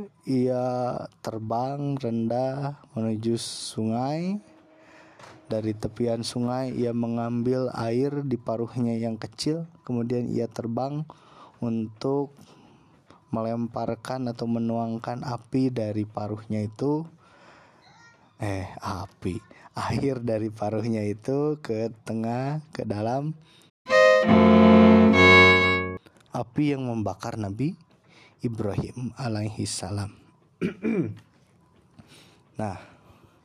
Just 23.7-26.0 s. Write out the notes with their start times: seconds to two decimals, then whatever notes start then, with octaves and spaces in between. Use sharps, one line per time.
23.87 C5 D#5
24.26 F#2 F3 A3
25.13 F#2 C#5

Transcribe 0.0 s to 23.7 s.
ia terbang rendah menuju sungai. Dari tepian sungai ia mengambil air di paruhnya yang kecil, kemudian ia terbang untuk melemparkan atau menuangkan api dari paruhnya itu eh api air dari paruhnya itu ke tengah ke dalam